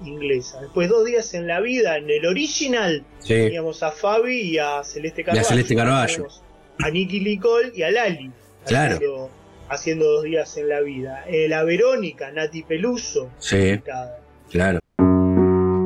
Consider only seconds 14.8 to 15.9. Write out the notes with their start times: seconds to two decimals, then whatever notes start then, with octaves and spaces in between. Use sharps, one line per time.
14.99 F#2
15.37 F#3